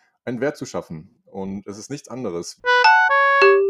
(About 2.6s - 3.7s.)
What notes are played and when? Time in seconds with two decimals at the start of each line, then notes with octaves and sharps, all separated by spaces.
2.66 B4
2.84 F#5 A5
3.10 C#5
3.42 G4